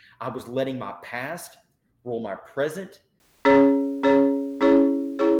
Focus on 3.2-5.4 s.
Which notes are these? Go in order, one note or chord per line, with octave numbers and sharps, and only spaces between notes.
C#4 G#4 C#5
C#4 G#4 C#5
C#4 E4 G#4 C#5
C#4 E4 G#4 C#5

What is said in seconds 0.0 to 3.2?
I was letting my past rule my present,